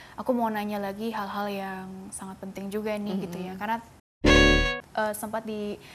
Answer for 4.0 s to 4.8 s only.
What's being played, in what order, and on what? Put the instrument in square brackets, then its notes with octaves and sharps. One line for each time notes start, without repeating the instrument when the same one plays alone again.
[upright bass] D#1 D#3 [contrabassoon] D2 [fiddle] B3 C#5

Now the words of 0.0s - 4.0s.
Aku mau nanya lagi hal-hal yang sangat penting juga nih mm -hmm. gitu ya. Karena